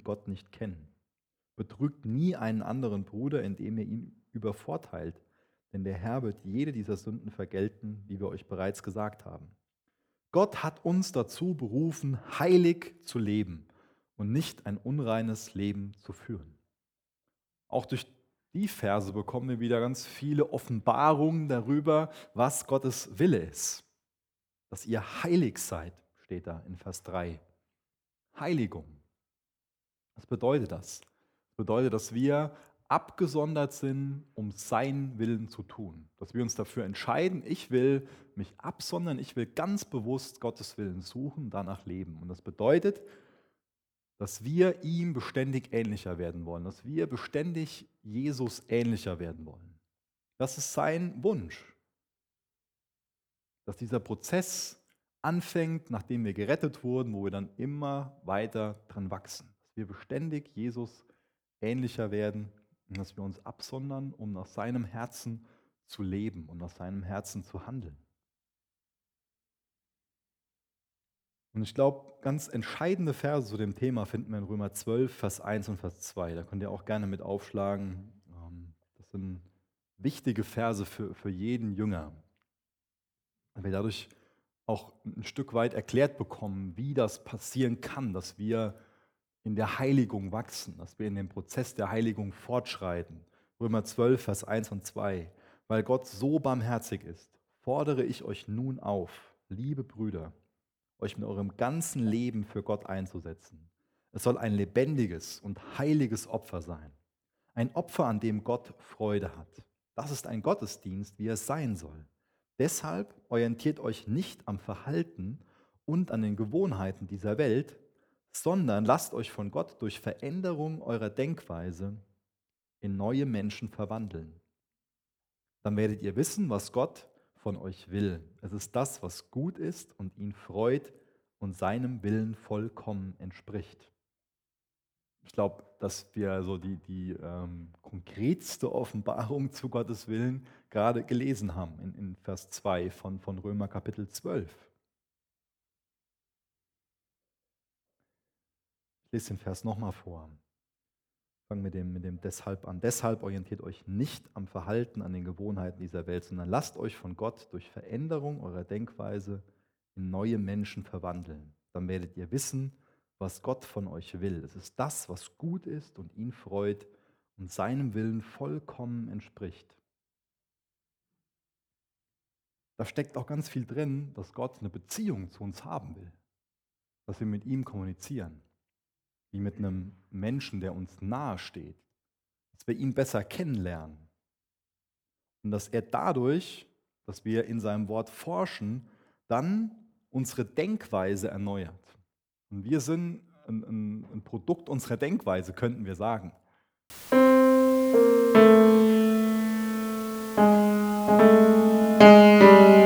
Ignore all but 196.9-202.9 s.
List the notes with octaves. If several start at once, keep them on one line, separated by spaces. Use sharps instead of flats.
C4
A#3
A3
G#3
G#3
A3
G#3
G3